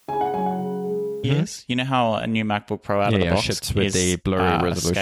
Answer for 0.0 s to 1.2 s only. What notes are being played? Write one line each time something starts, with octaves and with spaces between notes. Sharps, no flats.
C#3 G#5
F#5
F#3 G#5
F#5
C#3
G#3